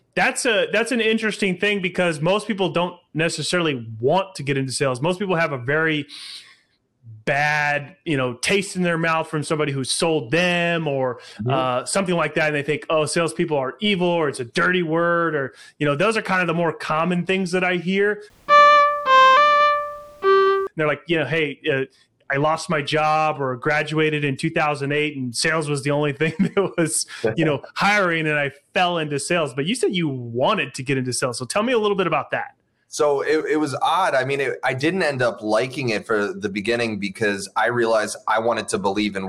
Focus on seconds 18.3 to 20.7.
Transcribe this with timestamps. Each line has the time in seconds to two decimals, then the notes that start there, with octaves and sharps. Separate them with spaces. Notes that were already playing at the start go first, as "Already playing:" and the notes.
18.50 D5
19.08 C5
19.37 D5
20.24 G4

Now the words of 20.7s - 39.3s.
they're like, you know, hey, uh, I lost my job or graduated in 2008 and sales was the only thing that was, you know, hiring and I fell into sales. But you said you wanted to get into sales. So tell me a little bit about that. So it, it was odd. I mean, it, I didn't end up liking it for the beginning because I realized I wanted to believe in